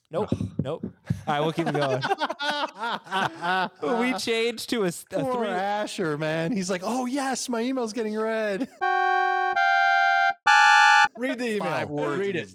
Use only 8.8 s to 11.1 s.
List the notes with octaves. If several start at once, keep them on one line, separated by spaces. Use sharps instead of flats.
F#4 G5
F5 G5
G#5 A5 D6 F6 F#6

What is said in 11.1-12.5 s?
Read the email. Five words. Read it.